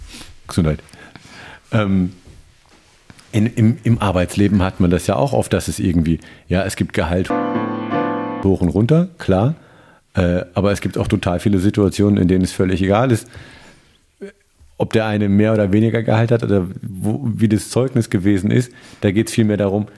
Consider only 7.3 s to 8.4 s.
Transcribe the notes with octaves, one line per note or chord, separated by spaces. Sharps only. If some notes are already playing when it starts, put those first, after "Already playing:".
Already playing: A2 F3 B3 D4 F4
A2
F3 B3 D4 F4